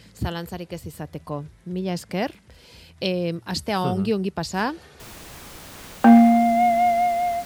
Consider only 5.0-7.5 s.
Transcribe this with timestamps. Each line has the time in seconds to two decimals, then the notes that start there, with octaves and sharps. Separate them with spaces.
6.04 A#3 F5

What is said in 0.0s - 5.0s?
Zalantzarik ez izateko. Mila esker, e, astea ongi ongi pasa,